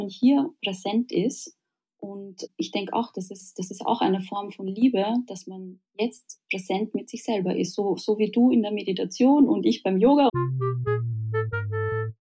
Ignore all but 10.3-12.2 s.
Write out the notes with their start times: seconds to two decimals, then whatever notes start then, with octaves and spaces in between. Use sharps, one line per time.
10.34 C3 F4
10.60 B2 G4
10.86 A#2 G#4
11.13 A2
11.34 A4
11.53 G#2 A#4
11.72 A4
11.92 A2